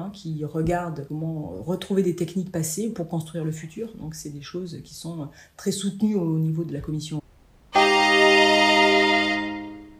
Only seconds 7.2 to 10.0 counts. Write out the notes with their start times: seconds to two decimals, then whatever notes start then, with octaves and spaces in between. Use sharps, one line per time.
7.76 G#2 G4 D#5 F5 A#5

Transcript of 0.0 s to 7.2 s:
hein, qui regarde comment retrouver des techniques passées pour construire le futur. Donc c'est des choses qui sont très soutenues au niveau de la Commission